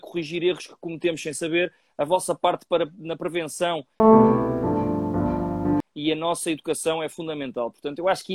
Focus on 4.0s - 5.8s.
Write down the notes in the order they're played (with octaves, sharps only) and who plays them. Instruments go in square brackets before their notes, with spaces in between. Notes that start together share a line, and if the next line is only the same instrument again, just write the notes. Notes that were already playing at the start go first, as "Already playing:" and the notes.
Already playing: [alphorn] A3
[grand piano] C2 B2 B3 E4 G4
G2 F3 A3 D4
G1 G2 F3
D3 F3